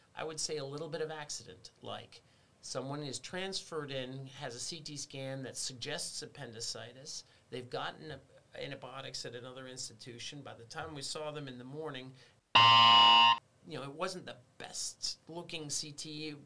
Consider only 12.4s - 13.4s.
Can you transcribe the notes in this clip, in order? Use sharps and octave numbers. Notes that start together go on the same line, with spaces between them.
A#5 C6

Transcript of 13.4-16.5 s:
you know, it wasn't the best looking CT.